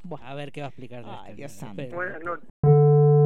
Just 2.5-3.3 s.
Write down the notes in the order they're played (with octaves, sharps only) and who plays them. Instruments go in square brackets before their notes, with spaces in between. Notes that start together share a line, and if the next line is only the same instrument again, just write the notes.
[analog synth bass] D3